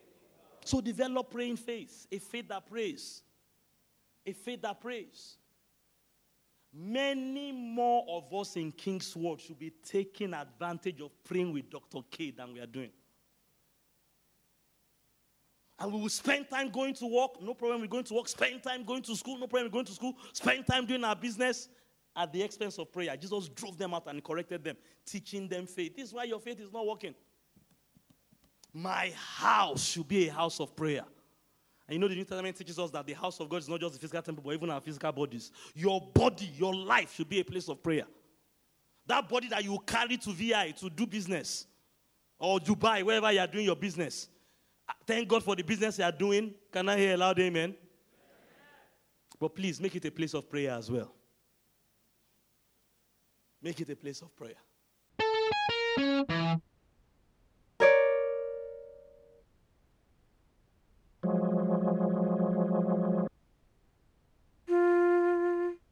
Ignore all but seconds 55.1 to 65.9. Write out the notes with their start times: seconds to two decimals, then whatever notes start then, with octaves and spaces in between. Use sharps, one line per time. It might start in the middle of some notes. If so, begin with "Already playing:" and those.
55.20 A4
55.52 G#5
55.69 A#4
55.98 C#4
56.29 E3
57.80 A#4 C#5 D5
61.23 F3 F#3 G#3
64.69 F4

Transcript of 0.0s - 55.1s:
So develop praying faith, a faith that prays, a faith that prays. Many more of us in Kingsword should be taking advantage of praying with Dr. K than we are doing. And we will spend time going to work, no problem, we're going to work. Spend time going to school, no problem, we're going to school. Spend time doing our business at the expense of prayer. Jesus drove them out and corrected them, teaching them faith. This is why your faith is not working. My house should be a house of prayer. And you know, the New Testament teaches us that the house of God is not just the physical temple, but even our physical bodies. Your body, your life should be a place of prayer. That body that you carry to VI to do business or Dubai, wherever you are doing your business. Thank God for the business you are doing. Can I hear a loud amen? amen? But please make it a place of prayer as well. Make it a place of prayer.